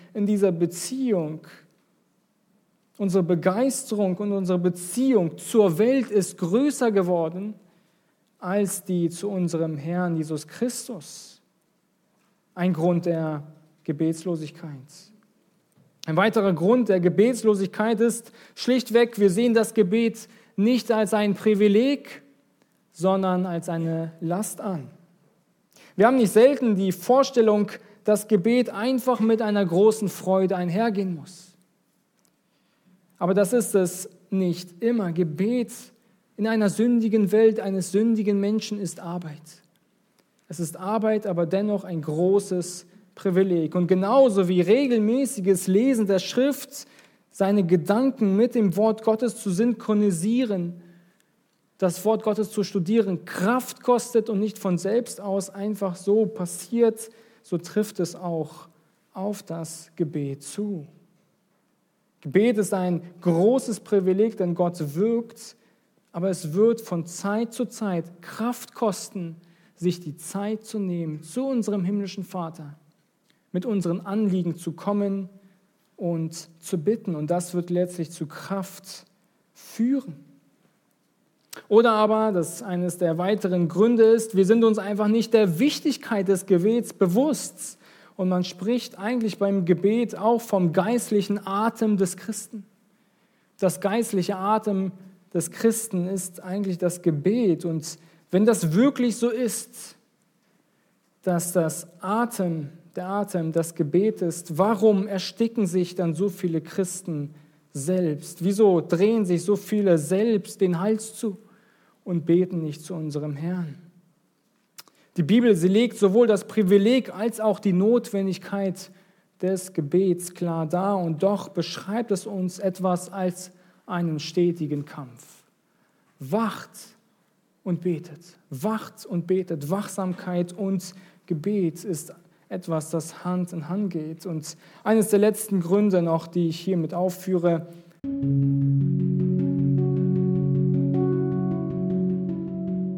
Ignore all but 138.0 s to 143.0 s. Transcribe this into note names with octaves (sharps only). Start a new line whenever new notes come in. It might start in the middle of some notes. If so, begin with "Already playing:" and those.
C#4
C#3
C#4
C#3
F#3
F#3
F#3
C#4
C#3
F#4
F#3
F#3
C#3
F#3
C#4
F#4
E4
F#3
E4
F#3
F#3
F#3
E4
F#3
F#3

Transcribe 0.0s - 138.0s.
in dieser Beziehung. Unsere Begeisterung und unsere Beziehung zur Welt ist größer geworden als die zu unserem Herrn Jesus Christus. Ein Grund der Gebetslosigkeit. Ein weiterer Grund der Gebetslosigkeit ist schlichtweg, wir sehen das Gebet nicht als ein Privileg, sondern als eine Last an. Wir haben nicht selten die Vorstellung, dass Gebet einfach mit einer großen Freude einhergehen muss. Aber das ist es nicht immer. Gebet in einer sündigen Welt eines sündigen Menschen ist Arbeit. Es ist Arbeit, aber dennoch ein großes Privileg. Und genauso wie regelmäßiges Lesen der Schrift, seine Gedanken mit dem Wort Gottes zu synchronisieren, das Wort Gottes zu studieren, Kraft kostet und nicht von selbst aus einfach so passiert, so trifft es auch auf das Gebet zu. Gebet ist ein großes Privileg, denn Gott wirkt, aber es wird von Zeit zu Zeit Kraft kosten, sich die Zeit zu nehmen zu unserem himmlischen Vater mit unseren Anliegen zu kommen und zu bitten. Und das wird letztlich zu Kraft führen. Oder aber, das eines der weiteren Gründe ist, wir sind uns einfach nicht der Wichtigkeit des Gebets bewusst. Und man spricht eigentlich beim Gebet auch vom geistlichen Atem des Christen. Das geistliche Atem des Christen ist eigentlich das Gebet. Und wenn das wirklich so ist, dass das Atem der Atem, das Gebet ist, warum ersticken sich dann so viele Christen selbst? Wieso drehen sich so viele selbst den Hals zu und beten nicht zu unserem Herrn? Die Bibel, sie legt sowohl das Privileg als auch die Notwendigkeit des Gebets klar dar und doch beschreibt es uns etwas als einen stetigen Kampf. Wacht und betet, wacht und betet. Wachsamkeit und Gebet ist etwas, das Hand in Hand geht. Und eines der letzten Gründe noch, die ich hiermit aufführe,